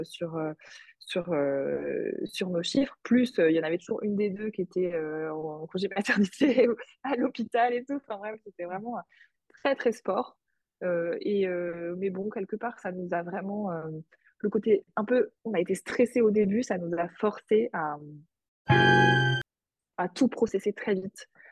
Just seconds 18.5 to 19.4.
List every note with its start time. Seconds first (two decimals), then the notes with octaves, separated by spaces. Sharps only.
18.70 F#1 C3 F4 G4 G#5 G6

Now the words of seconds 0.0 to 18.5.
sur sur sur nos chiffres. Plus, il y en avait toujours une des deux qui était en congé maternité à l'hôpital et tout. Enfin bref, c'était vraiment très très sport. et mais bon, quelque part, ça nous a vraiment le côté un peu, on a été stressé au début, ça nous a forcé à,